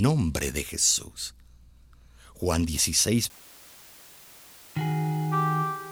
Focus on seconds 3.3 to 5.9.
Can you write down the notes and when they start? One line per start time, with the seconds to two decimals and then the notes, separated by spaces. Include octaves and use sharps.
4.76 D#3 F#4 G#4
5.32 G4